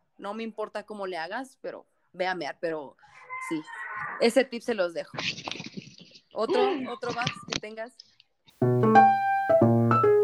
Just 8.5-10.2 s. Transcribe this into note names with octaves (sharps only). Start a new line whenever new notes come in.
B2
A3
G5
E5
A#2
E6
G#4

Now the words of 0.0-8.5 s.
No me importa cómo le hagas, pero ve a mear, pero sí, ese tip se los dejo. ¿Otro, otro más que tengas?